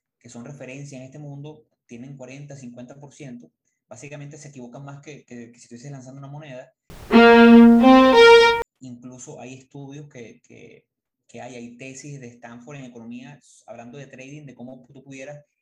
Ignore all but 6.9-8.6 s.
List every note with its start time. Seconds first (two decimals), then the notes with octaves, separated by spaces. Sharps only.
7.12 A#3
7.82 C4
8.15 A#4